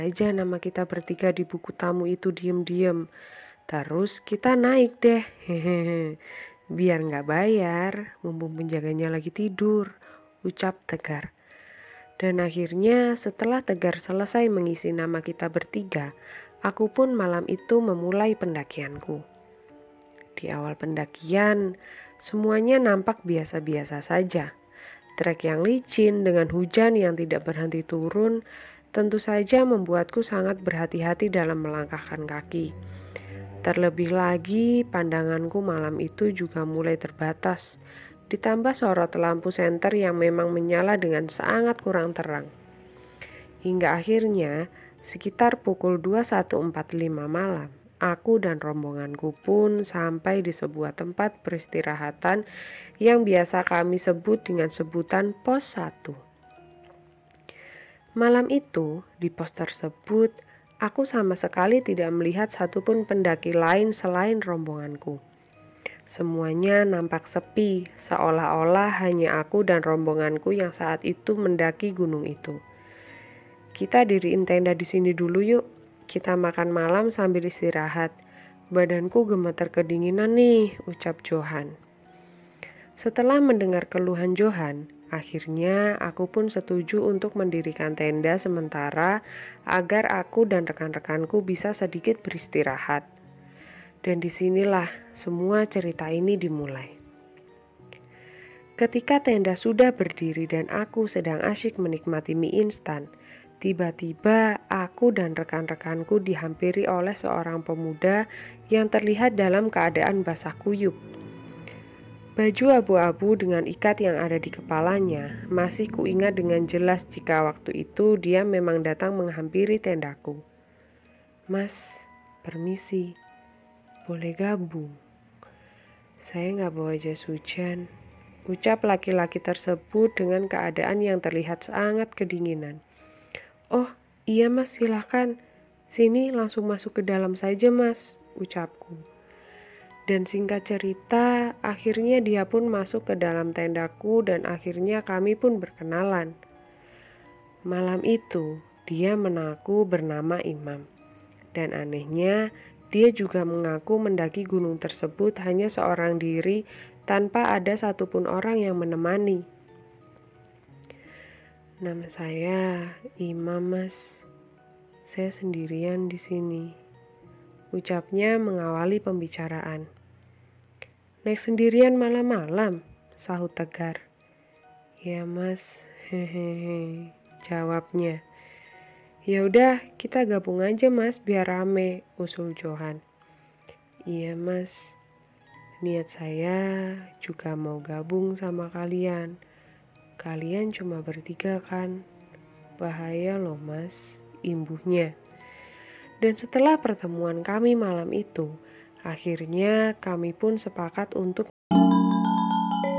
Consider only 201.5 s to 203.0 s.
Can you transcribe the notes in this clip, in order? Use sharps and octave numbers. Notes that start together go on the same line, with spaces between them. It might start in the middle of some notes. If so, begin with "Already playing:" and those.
F#3 A3 C#4 G#5
B5
B5
A5
B5
A5
G#5
C#5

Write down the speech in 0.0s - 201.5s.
aja nama kita bertiga di buku tamu itu diem-diem. Terus kita naik deh, hehehe. Biar nggak bayar, mumpung penjaganya lagi tidur, ucap Tegar. Dan akhirnya setelah Tegar selesai mengisi nama kita bertiga, aku pun malam itu memulai pendakianku. Di awal pendakian, semuanya nampak biasa-biasa saja. Trek yang licin dengan hujan yang tidak berhenti turun tentu saja membuatku sangat berhati-hati dalam melangkahkan kaki. Terlebih lagi, pandanganku malam itu juga mulai terbatas ditambah sorot lampu senter yang memang menyala dengan sangat kurang terang. Hingga akhirnya, sekitar pukul 21.45 malam, aku dan rombonganku pun sampai di sebuah tempat peristirahatan yang biasa kami sebut dengan sebutan pos 1. Malam itu, di pos tersebut, aku sama sekali tidak melihat satupun pendaki lain selain rombonganku. Semuanya nampak sepi, seolah-olah hanya aku dan rombonganku yang saat itu mendaki gunung itu. Kita diriin tenda di sini dulu yuk. Kita makan malam sambil istirahat. Badanku gemeter kedinginan nih, ucap Johan. Setelah mendengar keluhan Johan, akhirnya aku pun setuju untuk mendirikan tenda sementara agar aku dan rekan-rekanku bisa sedikit beristirahat. Dan di sinilah semua cerita ini dimulai. Ketika tenda sudah berdiri dan aku sedang asyik menikmati mie instan, Tiba-tiba aku dan rekan-rekanku dihampiri oleh seorang pemuda yang terlihat dalam keadaan basah kuyup. Baju abu-abu dengan ikat yang ada di kepalanya masih kuingat dengan jelas jika waktu itu dia memang datang menghampiri tendaku. Mas, permisi, boleh gabung? Saya nggak bawa jas hujan. Ucap laki-laki tersebut dengan keadaan yang terlihat sangat kedinginan. Oh, iya mas silahkan. Sini langsung masuk ke dalam saja mas, ucapku. Dan singkat cerita, akhirnya dia pun masuk ke dalam tendaku dan akhirnya kami pun berkenalan. Malam itu, dia menaku bernama Imam. Dan anehnya, dia juga mengaku mendaki gunung tersebut hanya seorang diri tanpa ada satupun orang yang menemani. Nama saya Imam Mas. Saya sendirian di sini. Ucapnya mengawali pembicaraan. Naik sendirian malam-malam, sahut tegar. Ya mas, hehehe, jawabnya. Ya udah, kita gabung aja mas, biar rame, usul Johan. Iya mas, niat saya juga mau gabung sama kalian Kalian cuma bertiga kan? Bahaya loh mas, imbuhnya. Dan setelah pertemuan kami malam itu, akhirnya kami pun sepakat untuk